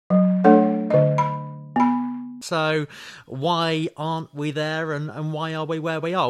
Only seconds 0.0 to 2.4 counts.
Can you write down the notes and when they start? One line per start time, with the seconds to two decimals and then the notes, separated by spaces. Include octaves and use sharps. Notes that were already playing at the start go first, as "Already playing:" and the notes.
0.10 F#3
0.44 A3 D4 A4 C#5 F#5
0.90 D3 D#5
1.18 B5
1.76 B3 B5